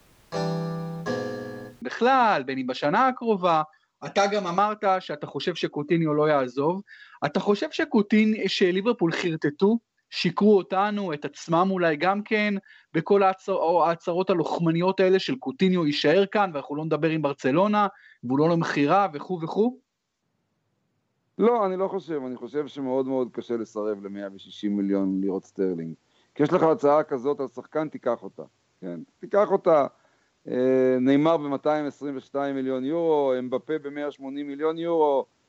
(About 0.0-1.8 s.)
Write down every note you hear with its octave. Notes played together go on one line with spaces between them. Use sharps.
E3 G3 D4
G#2 B2 A#3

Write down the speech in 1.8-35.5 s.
בכלל, בין אם בשנה הקרובה. אתה גם אמרת שאתה חושב שקוטיניו לא יעזוב. אתה חושב שקוטין, שליברפול חרטטו, שיקרו אותנו, את עצמם אולי גם כן, בכל ההצהרות הלוחמניות האלה של קוטיניו יישאר כאן, ואנחנו לא נדבר עם ברצלונה, והוא לא למכירה וכו' וכו'? לא, אני לא חושב, אני חושב שמאוד מאוד קשה לסרב ל-160 מיליון לירות סטרלינג. יש לך הצעה כזאת על שחקן, תיקח אותה. כן, תיקח אותה. אה, ניימאר ב-222 מיליון יורו, אמבפה ב-180 מיליון יורו,